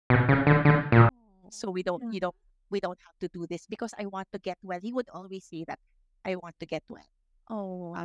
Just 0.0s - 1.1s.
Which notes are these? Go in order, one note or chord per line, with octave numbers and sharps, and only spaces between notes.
B2
C#3
D3
D3
A#2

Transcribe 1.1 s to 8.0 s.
So we don't, yeah. you know, we don't have to do this because I want to get well. He would always say that I want to get well. Oh, I